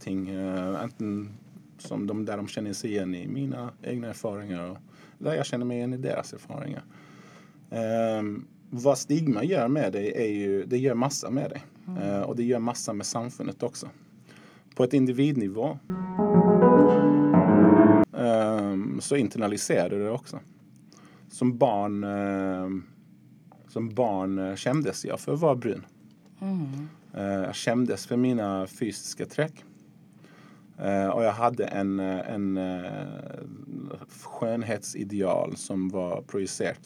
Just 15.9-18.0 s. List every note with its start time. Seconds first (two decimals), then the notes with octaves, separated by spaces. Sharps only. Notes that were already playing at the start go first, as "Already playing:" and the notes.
Already playing: F#3
16.19 G#3
16.34 F#3
16.48 G#3
16.62 B3
16.76 D3
17.34 F#2
17.48 G#2
17.62 A2
17.76 A2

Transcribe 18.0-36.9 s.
eh, så internaliserar du det också. Som barn, eh, som barn eh, skämdes jag för att vara brun. Mm. jag skämdes för mina fysiska träck. och jag hade en, en skönhetsideal som var projicerat